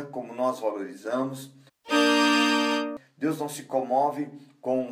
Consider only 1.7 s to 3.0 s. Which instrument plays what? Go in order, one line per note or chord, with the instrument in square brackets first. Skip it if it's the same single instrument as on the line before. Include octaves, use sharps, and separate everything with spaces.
[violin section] A#3 D4 A#4 D#6 G6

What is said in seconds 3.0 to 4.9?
Deus não se comove com